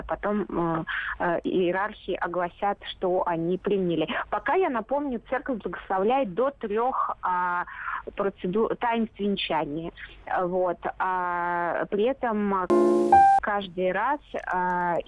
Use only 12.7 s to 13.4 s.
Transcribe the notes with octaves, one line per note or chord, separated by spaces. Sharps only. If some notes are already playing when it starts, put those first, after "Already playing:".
Already playing: C#3 E3 A3 D4 F4
G5